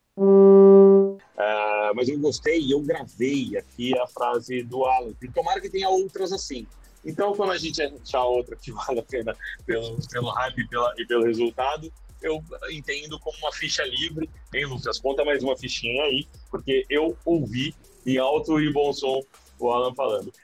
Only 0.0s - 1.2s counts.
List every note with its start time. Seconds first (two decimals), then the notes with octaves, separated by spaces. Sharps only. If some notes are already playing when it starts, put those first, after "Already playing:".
0.19 G3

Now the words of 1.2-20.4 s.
Uh, mas eu gostei e eu gravei aqui a frase do Alan. E tomara que tenha outras assim. Então, quando a gente achar outra que vale a pena pelo, pelo hype e, e pelo resultado, eu entendo como uma ficha livre. Hein, Lucas? Conta mais uma fichinha aí, porque eu ouvi em alto e bom som o Alan falando.